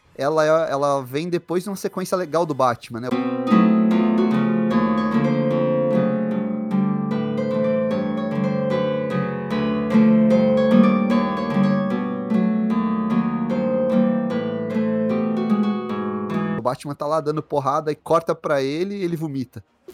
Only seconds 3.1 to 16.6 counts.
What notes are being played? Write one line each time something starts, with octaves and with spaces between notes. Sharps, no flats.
B2 C4
F#3 A3 D#4 E4
E2 F4
F#4
C#3 F3
D#2 C#5
C#5
D3 F3 A#3
C5
F2
C#3 F#3 A3
G2
D3 G3
A2 B4
C5
E3 A3
D5
G2 C#5
C#5
D3 G3
C5
F#2 B4
C#3 F#3
D2 B4
D3 F3 A3 C5
G2 C5
C#5
D#3 G3 A#3
D5
D#2 C#5
C#5
D3 G3
C#5
B2
F#3 A3
D#2
D#3 F#3 A#3
G2 C5
E3 G3 A#3
A2 B4
E3 A3 C5
B2 G4
F#4
G#3
F#4
G#2
E3 G#3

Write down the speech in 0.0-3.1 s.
Ela, é, ela vem depois de uma sequência legal do Batman, né?